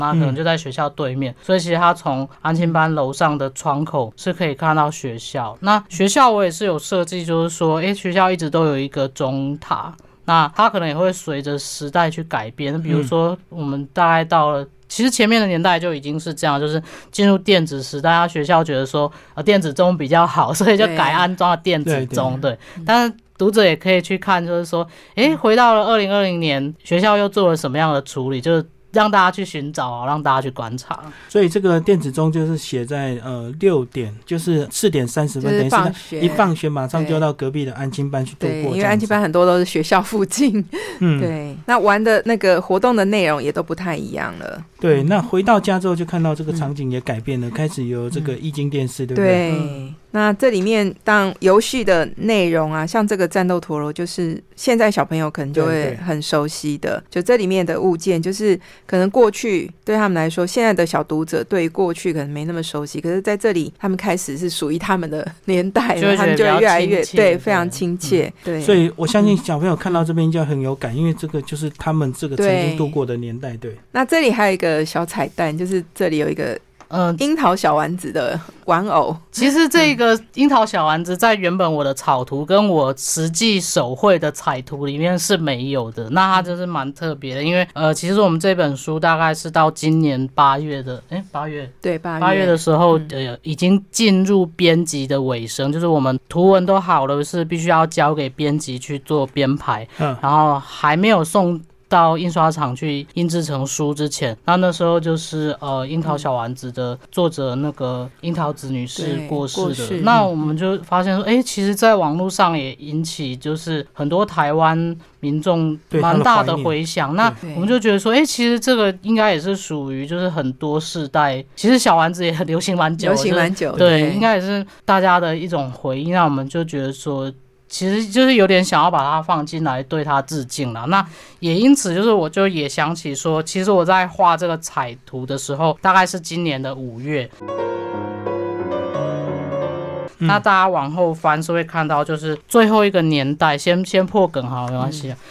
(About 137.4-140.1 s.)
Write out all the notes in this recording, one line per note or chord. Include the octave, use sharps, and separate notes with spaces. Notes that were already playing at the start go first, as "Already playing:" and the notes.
Already playing: G#2 F3 B4
C#5
F3 A#4 C5
G#2
F3 B4 C#5
F#2
C5 D5
D3 C#5 D#5
F#2
C#5
F2 C5 D5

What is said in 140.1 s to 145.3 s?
那大家往后翻是会看到，就是最后一个年代，先先破梗哈，没关系，